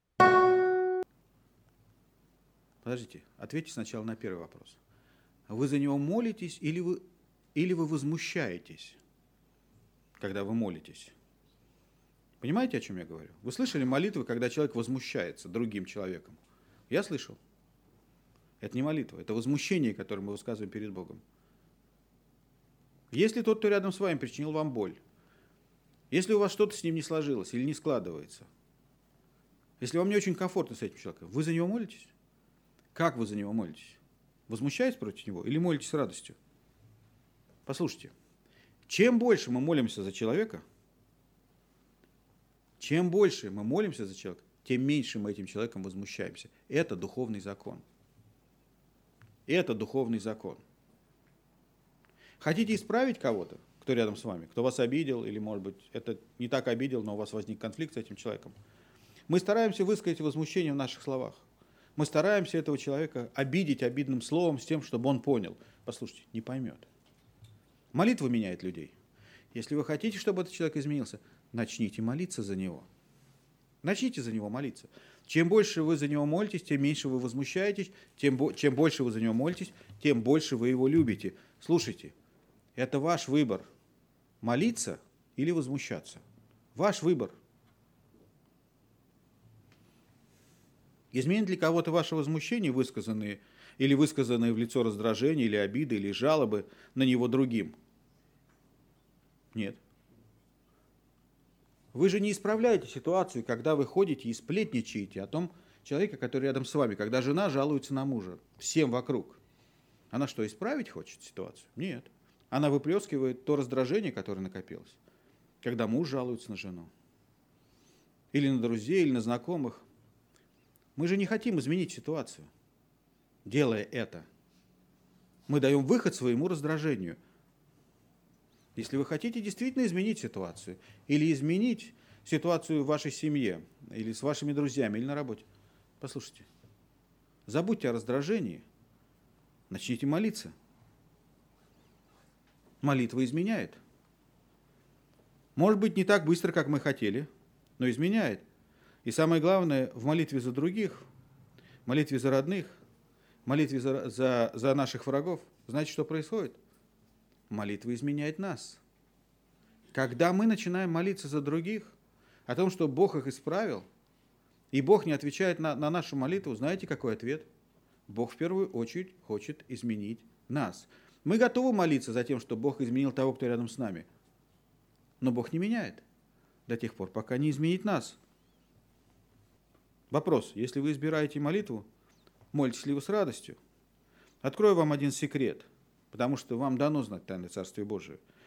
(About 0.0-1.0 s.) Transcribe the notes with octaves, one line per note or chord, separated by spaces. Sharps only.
F#4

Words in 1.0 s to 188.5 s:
Подождите, ответьте сначала на первый вопрос. Вы за него молитесь или вы, или вы возмущаетесь, когда вы молитесь? Понимаете, о чем я говорю? Вы слышали молитвы, когда человек возмущается другим человеком? Я слышал. Это не молитва, это возмущение, которое мы высказываем перед Богом. Если тот, кто рядом с вами, причинил вам боль, если у вас что-то с ним не сложилось или не складывается, если вам не очень комфортно с этим человеком, вы за него молитесь? Как вы за него молитесь? Возмущаетесь против него или молитесь с радостью? Послушайте, чем больше мы молимся за человека, чем больше мы молимся за человека, тем меньше мы этим человеком возмущаемся. Это духовный закон. Это духовный закон. Хотите исправить кого-то? кто рядом с вами, кто вас обидел, или, может быть, это не так обидел, но у вас возник конфликт с этим человеком. Мы стараемся высказать возмущение в наших словах. Мы стараемся этого человека обидеть обидным словом с тем, чтобы он понял. Послушайте, не поймет. Молитва меняет людей. Если вы хотите, чтобы этот человек изменился, начните молиться за него. Начните за него молиться. Чем больше вы за него молитесь, тем меньше вы возмущаетесь, тем, чем больше вы за него молитесь, тем больше вы его любите. Слушайте, это ваш выбор– молиться или возмущаться. Ваш выбор. Изменит ли кого-то ваше возмущение, высказанные или высказанные в лицо раздражения, или обиды, или жалобы на него другим? Нет. Вы же не исправляете ситуацию, когда вы ходите и сплетничаете о том человеке, который рядом с вами, когда жена жалуется на мужа, всем вокруг. Она что, исправить хочет ситуацию? Нет. Она выплескивает то раздражение, которое накопилось, когда муж жалуется на жену. Или на друзей, или на знакомых. Мы же не хотим изменить ситуацию, делая это. Мы даем выход своему раздражению. Если вы хотите действительно изменить ситуацию, или изменить ситуацию в вашей семье, или с вашими друзьями, или на работе, послушайте, забудьте о раздражении, начните молиться– молитва изменяет. Может быть, не так быстро, как мы хотели, но изменяет. И самое главное, в молитве за других, молитве за родных, молитве за, за, за наших врагов, знаете, что происходит? Молитва изменяет нас. Когда мы начинаем молиться за других, о том, что Бог их исправил, и Бог не отвечает на, на нашу молитву, знаете, какой ответ? Бог в первую очередь хочет изменить нас. Мы готовы молиться за тем, что Бог изменил того, кто рядом с нами. Но Бог не меняет до тех пор, пока не изменит нас. Вопрос, если вы избираете молитву, молитесь ли вы с радостью? Открою вам один секрет, потому что вам дано знать тайны Царствия Божие.